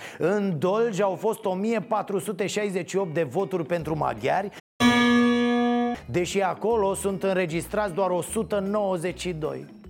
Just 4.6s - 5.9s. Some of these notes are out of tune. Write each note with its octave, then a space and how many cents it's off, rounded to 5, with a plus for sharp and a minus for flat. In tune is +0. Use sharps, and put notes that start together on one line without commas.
B3 -45 C#5 +35